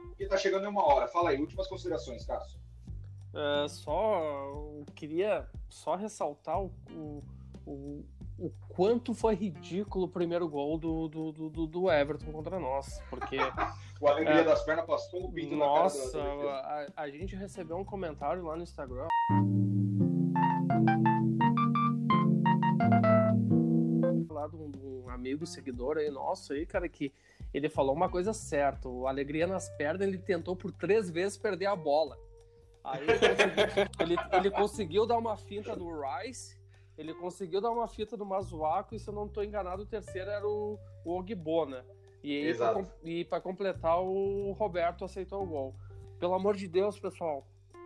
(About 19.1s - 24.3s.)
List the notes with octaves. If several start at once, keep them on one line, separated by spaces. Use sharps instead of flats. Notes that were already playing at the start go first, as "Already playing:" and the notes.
Already playing: A#5
A2 G3 D4
D3 F3 C4
A5
A#5
A5
C3 E3 A3 E4 F5
G5
A5
D3 G3 A#3 A#5
D6
D6
D3 F3 A3 C6
A#5
A#5
A2 G3 A#3 F5
F5
E5
E3 A#3 E4
C5